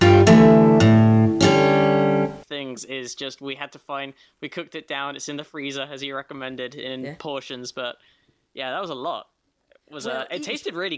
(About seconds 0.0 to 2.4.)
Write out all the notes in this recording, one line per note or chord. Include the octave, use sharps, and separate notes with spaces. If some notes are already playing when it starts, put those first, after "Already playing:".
G2 G3 F4 G5
D3 E3 A3 E5
A2
D3 G3 C#4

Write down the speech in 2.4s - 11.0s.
things is just we had to find we cooked it down. It's in the freezer as you recommended in Yeah. portions, but yeah, that was a lot. It was Well, uh, it each- tasted really